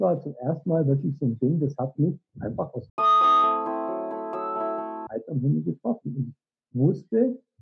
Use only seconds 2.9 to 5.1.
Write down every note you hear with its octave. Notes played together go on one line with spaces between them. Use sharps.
A3 D#6
C4 E4 D#6
A3
C4 E4
F#3
A3 E4
F#3 E6
A3 E4
A3